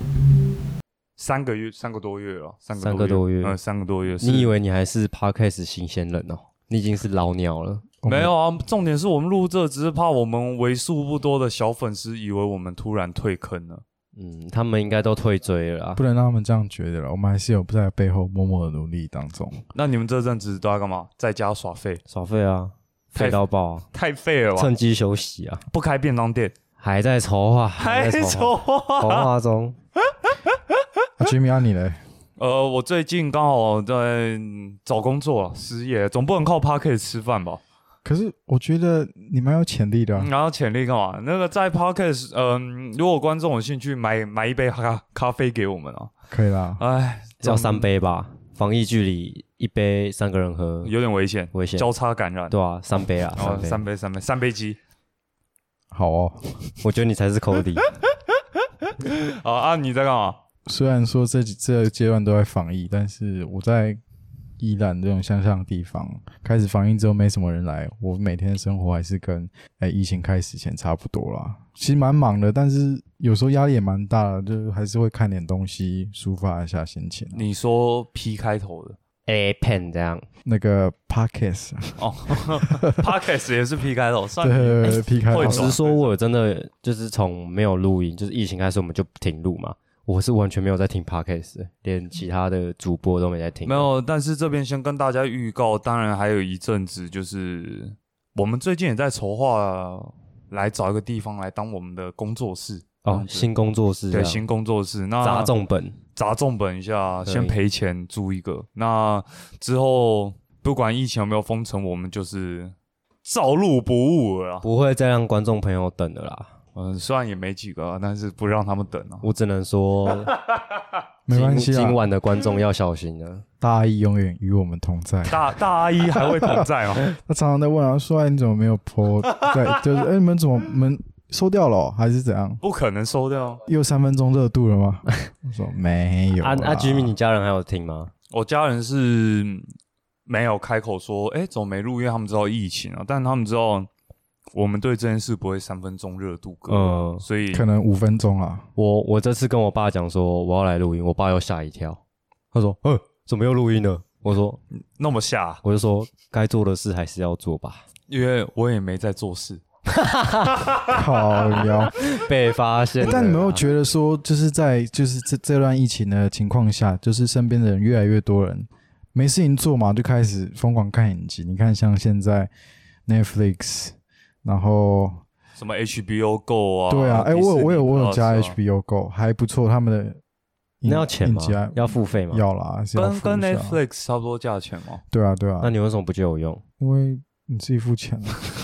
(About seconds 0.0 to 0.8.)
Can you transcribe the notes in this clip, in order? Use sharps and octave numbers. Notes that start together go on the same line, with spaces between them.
C#3
C#3
G3
E3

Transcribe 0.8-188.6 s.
三个月，三个多月了，三个三个多月嗯，三个多月。你以为你还是 Podcast 新鲜人哦？你已经是老鸟了。没有啊？重点是我们录这，只是怕我们为数不多的小粉丝以为我们突然退坑了。嗯，他们应该都退追了啊不。能让他们这样觉得了，我们还是有在背后默默的努力当中。那你们这阵子都在干嘛？在家耍废？耍废啊，太废到爆啊！太废了吧？趁机休息啊，不开便当店，还在筹划， 还在筹划筹划中。啊，Jimmy 啊，你嘞？呃，我最近刚好在嗯找工作，失业，总不能靠 p a r k 吃饭吧？可是我觉得你蛮有潜力的、啊。然后潜力干嘛？那个在 Podcast，嗯、如果观众有兴趣，买买一杯咖咖啡给我们啊！可以啦，哎，要三杯吧，防疫距离一杯三个人喝有点危险，危险。交叉感染。对啊，三杯啊，三杯。三杯三杯三杯鸡好哦。我觉得你才是 Cody。啊啊！你在干嘛？虽然说这几这个阶段都在防疫，但是我在宜兰这种乡下的地方，开始防疫之后没什么人来，我每天的生活还是跟哎疫情开始前差不多啦。其实蛮忙的，但是有时候压力也蛮大的，就还是会看点东西抒发一下心情啊。你说 P 开头的 A pen 这样，那个 pocket 哦 pocket 也是 P 开头，算对对 P 开头。老实说，我真的就是从没有录音，就是疫情开始我们就停录嘛。我是完全没有在听 Pockets，连其他的主播都没在听。没有。但是这边先跟大家预告，当然还有一阵子，就是我们最近也在筹划来找一个地方来当我们的工作室。哦，新工作室对新工作室，那砸重本，砸重本一下，先赔钱租一个。那之后不管疫情有没有封城，我们就是照录不误了啦。不会再让观众朋友等的啦。嗯，虽然也没几个啊，但是不让他们等啊。我只能说，没关系啊今今，晚的观众要小心了。大阿姨永远与我们同在。大大阿姨还会同在哦？他常常在问啊，说哎你怎么没有 po？对，就是哎、你们怎么你们收掉了哦、还是怎样？不可能收掉。又三分钟热度了吗？我说没有啦。啊啊，Jimmy，你家人还有听吗？我家人是没有开口说，哎、怎么没录？因为他们知道疫情啊，但他们知道我们对这件事不会三分钟热度哥，嗯所以可能五分钟啊。我我这次跟我爸讲说我要来录音，我爸又吓一跳，他说：“呃，怎么又录音了？”我说那么下：“，我就说该做的事还是要做吧。因为我也没在做事。靠腰。”被发现，但你没有觉得说，就是在就是这这段疫情的情况下，就是身边的人越来越多人没事情做嘛，就开始疯狂看影集。你看，像现在 Netflix，然后 什么 HBO Go 啊？对啊，哎、我有我有我有加 HBO Go，还不错，他们的 影那要钱吗？要付费吗？。要啦，跟跟 Netflix 差不多价钱吗？对啊对啊那，你为什么不借我用？因为你自己付钱啊，